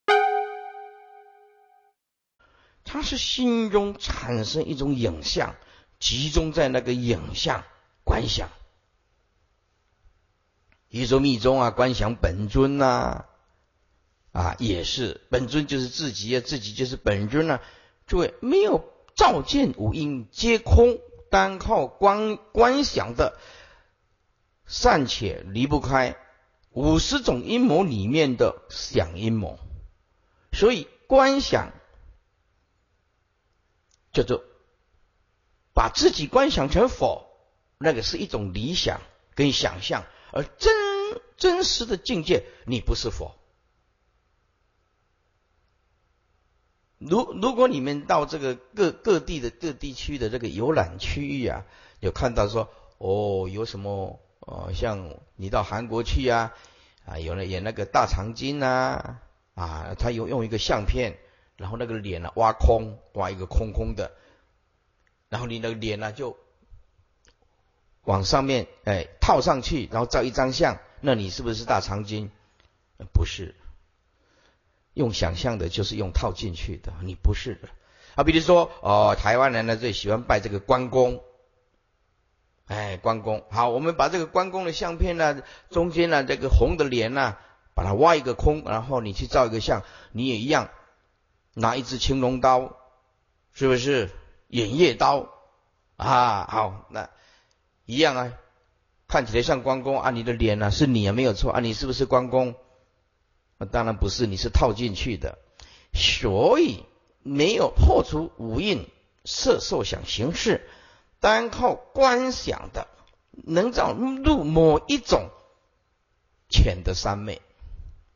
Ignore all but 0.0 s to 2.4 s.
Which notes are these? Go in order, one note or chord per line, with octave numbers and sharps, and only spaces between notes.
G#4 F#5 G5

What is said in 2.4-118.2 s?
它是心中产生一种影像，集中在那个影像观想。一说密宗啊，观想本尊呐。啊也是本尊就是自己啊，自己就是本尊啊。诸位，没有照见五阴皆空，单靠观观想的，尚且离不开五十种阴谋里面的想阴谋。所以观想叫做把自己观想成佛，那个是一种理想跟想象，而真真实的境界，你不是佛。如如果你们到这个各各地的各地区的这个游览区域啊，有看到说哦，有什么呃，像你到韩国去啊，啊，有人演那个大长今呐，啊，他有用一个相片，然后那个脸呢挖空，挖一个空空的，然后你那个脸呢就往上面哎套上去，然后照一张相，那你是不是大长今？不是。用想象的，就是用套进去的，你不是的啊。比如说，哦，台湾人呢最喜欢拜这个关公，哎，关公好，我们把这个关公的相片呢，中间呢这个红的脸呢，把它挖一个空，然后你去照一个相，你也一样，拿一支青龙刀，是不是偃月刀啊？好，那一样啊，看起来像关公啊，你的脸呢是你啊，没有错啊，你是不是关公？当然不是，你是套进去的，所以没有破除五蕴色受想行识，单靠观想的，能找入某一种浅的三昧，